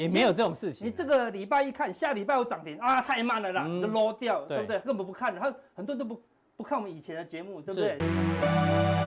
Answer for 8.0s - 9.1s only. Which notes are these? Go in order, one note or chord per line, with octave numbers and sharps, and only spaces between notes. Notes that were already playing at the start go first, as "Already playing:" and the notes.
Already playing: F#2 E3
G2 E3 D5 F#5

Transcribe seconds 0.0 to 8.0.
也没有这种事情。你这个礼拜一看，下礼拜有涨停啊，太慢了啦，就落掉，对不对？根本不看了，他很多人都不。不看我们以前的节目，对不对？